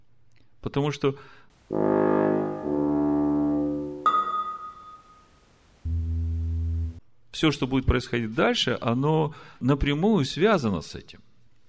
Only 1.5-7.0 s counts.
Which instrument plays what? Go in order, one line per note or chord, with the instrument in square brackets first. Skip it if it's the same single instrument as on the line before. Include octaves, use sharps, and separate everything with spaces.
[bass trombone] G#1
D2
[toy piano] D#6
[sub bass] E2